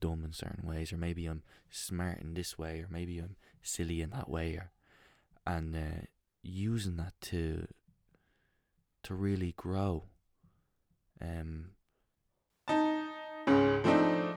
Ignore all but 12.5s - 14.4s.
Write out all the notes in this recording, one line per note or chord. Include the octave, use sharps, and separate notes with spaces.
D#4 A5
C#2 G#2 C#3 C#4
F3 A3 C4 D4 D#4